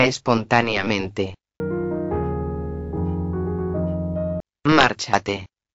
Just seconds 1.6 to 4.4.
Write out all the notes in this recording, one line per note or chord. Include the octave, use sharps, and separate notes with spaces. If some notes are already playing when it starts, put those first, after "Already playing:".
Already playing: F#2 D#3 A#4
F4
D#4
D#2 C#3 F3 G#4
F2 D#3 G#4
F#4
G#4
F#4
F2 D#3 D#5
D#5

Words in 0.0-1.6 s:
espontáneamente.